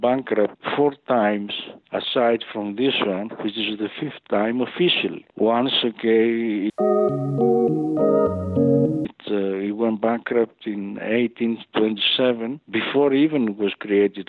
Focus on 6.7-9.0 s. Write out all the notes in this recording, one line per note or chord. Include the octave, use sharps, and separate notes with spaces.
G#3 F#4 D#5
C#3
A#3 F#4
D#3
G#3 C#4 A#4 D#5
F#2
C#3 A#3 C#4
D#3